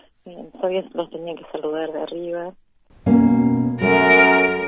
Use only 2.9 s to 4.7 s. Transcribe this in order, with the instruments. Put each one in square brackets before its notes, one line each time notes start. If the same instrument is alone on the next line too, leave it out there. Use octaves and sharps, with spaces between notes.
[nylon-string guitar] B2 A#3 C#4
[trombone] F#2 [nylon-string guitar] A3 [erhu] A#4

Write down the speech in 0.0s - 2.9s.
eh, no sabía si los tenía que saludar de arriba,